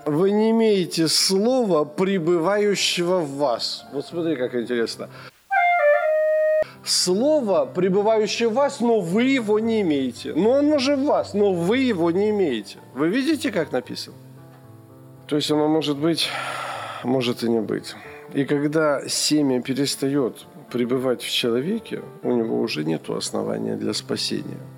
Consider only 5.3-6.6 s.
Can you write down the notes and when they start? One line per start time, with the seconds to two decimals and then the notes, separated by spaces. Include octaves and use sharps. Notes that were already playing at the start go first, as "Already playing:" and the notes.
5.51 G5
5.56 F5
5.79 D5
5.94 F5
6.02 D#5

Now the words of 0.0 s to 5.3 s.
Вы не имеете слова, пребывающего в вас. Вот смотри, как интересно.